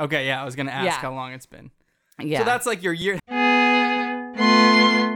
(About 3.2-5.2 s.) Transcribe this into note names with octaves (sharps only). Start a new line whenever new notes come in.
B3 G#4
A3 B3 F4 B4 C6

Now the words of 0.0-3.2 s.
Okay, yeah, I was gonna ask Yeah. how long it's been. Yeah. So that's like your year.